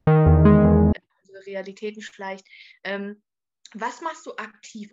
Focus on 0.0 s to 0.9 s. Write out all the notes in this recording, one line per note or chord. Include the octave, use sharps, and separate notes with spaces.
D#3
E2
G#3
E2